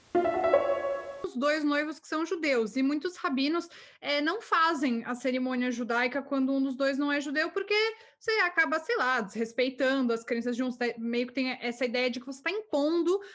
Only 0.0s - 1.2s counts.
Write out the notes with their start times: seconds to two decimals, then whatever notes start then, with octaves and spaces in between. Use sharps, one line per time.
0.15 F4
0.24 E5
0.34 F#4
0.44 E5
0.53 C#5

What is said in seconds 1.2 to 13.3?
os dois noivos que são judeus. E muitos rabinos é, não fazem a cerimônia judaica quando um dos dois não é judeu, porque você acaba, sei lá, desrespeitando as crenças de um. Meio que tem essa ideia de que você está impondo